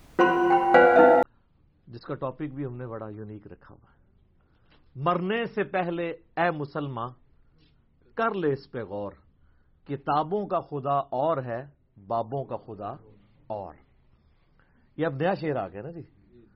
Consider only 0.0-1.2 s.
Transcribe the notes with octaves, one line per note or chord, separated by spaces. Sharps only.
F4 C5 F#5 B5 C6
G5 B5
B4 C5 D5 F5 F#5 G#5
D#4 B4 E5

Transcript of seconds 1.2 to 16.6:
جس کا ٹاپک بھی ہم نے بڑا یونیک رکھا ہوا ہے۔ مرنے سے پہلے اے مسلمان کر لے اس پہ غور۔ کتابوں کا خدا اور ہے، بابوں کا خدا اور۔ یہ اب نیا شعر آ گیا نا جی؟